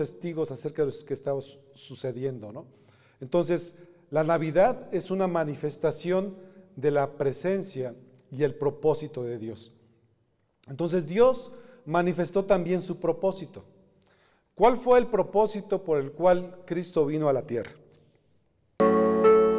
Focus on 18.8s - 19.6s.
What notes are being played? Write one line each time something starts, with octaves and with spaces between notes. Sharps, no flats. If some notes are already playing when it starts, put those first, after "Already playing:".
Already playing: A2 F#3 A3 C#4
A4